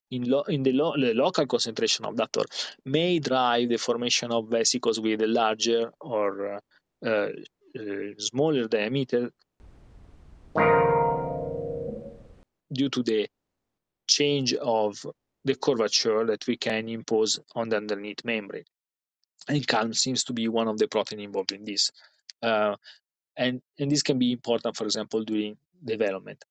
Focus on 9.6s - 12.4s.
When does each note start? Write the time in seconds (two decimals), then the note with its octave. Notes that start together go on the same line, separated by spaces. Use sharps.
10.55 G1 C#2 D#3 F3 F4 A#4